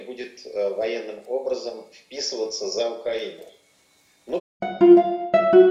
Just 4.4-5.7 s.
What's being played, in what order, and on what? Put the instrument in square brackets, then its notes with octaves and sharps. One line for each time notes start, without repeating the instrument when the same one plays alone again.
[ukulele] F#5
F4
F5
E5
F#4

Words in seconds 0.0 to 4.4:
будет э, военным образом вписываться за Украину. Мы